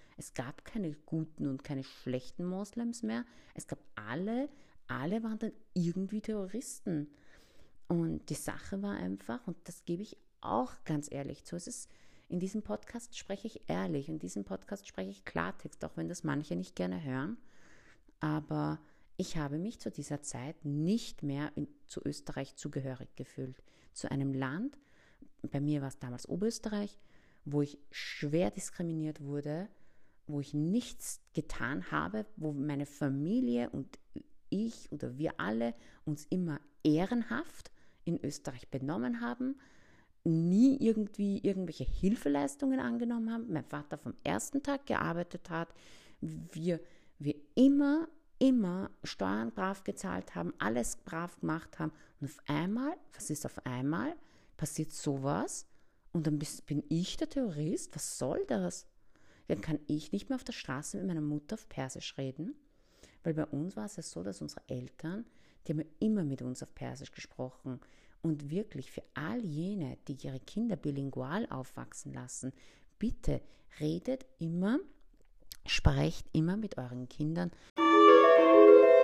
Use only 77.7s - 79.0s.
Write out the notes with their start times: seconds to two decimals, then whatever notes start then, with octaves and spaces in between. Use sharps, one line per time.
77.78 E4 D5
77.93 G#4
78.08 B4 C#5
78.24 E5
78.38 E4 C5
78.54 G#4
78.68 B4
78.83 E5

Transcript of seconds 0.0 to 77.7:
Es gab keine guten und keine schlechten Moslems mehr. Es gab alle, alle waren dann irgendwie Terroristen. Und die Sache war einfach, und das gebe ich auch ganz ehrlich zu, es ist, in diesem Podcast spreche ich ehrlich, in diesem Podcast spreche ich Klartext, auch wenn das manche nicht gerne hören. aber ich habe mich zu dieser Zeit nicht mehr in, zu Österreich zugehörig gefühlt. Zu einem Land, bei mir war es damals Oberösterreich, wo ich schwer diskriminiert wurde, wo ich nichts getan habe, wo meine Familie und ich oder wir alle uns immer ehrenhaft in Österreich benommen haben, nie irgendwie irgendwelche Hilfeleistungen angenommen haben, mein Vater vom ersten Tag gearbeitet hat, wir, wir immer immer Steuern brav gezahlt haben, alles brav gemacht haben. Und auf einmal, was ist auf einmal? Passiert sowas und dann bin ich der Terrorist? Was soll das? Dann kann ich nicht mehr auf der Straße mit meiner Mutter auf Persisch reden, weil bei uns war es ja so, dass unsere Eltern, die haben immer mit uns auf Persisch gesprochen. Und wirklich für all jene, die ihre Kinder bilingual aufwachsen lassen, bitte redet immer Sprecht immer mit euren Kindern